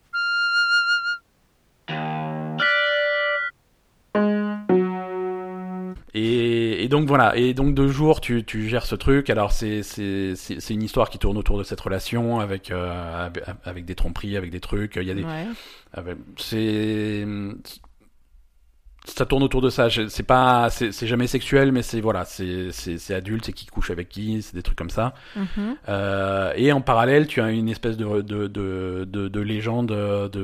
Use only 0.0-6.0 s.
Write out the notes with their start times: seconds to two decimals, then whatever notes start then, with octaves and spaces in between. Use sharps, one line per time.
0.13 F6
1.90 D#2
2.60 D5 F6 F#6 B6
4.15 G#3
4.69 F#3